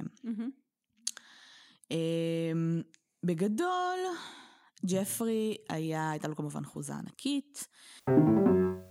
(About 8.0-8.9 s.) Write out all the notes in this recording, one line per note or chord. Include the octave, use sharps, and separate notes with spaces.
C3
D#3
A2
G3
F#2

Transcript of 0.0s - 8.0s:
Mm-hmm. בגדול, ג'פרי היה, הייתה לו כמובן חוזה ענקית.